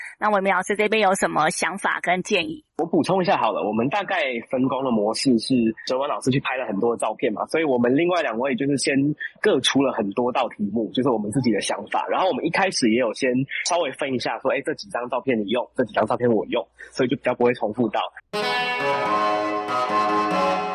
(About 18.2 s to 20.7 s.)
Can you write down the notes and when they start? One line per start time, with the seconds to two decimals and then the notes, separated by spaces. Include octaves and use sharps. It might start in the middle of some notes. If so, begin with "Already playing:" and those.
18.33 G#3
18.42 B3
18.80 C#3
18.93 B2
19.05 G#2
19.68 B2
19.89 G#2
20.09 G#2
20.31 F#2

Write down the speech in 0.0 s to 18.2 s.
那伟明老师这边有什么想法跟建议？我补充一下好了，我们大概分工的模式是哲文老师去拍了很多的照片嘛，所以我们另外两位就是先各出了很多道题目，就是我们自己的想法。然后我们一开始也有先稍微分一下，说，哎，这几张照片你用，这几张照片我用，所以就比较不会重复到。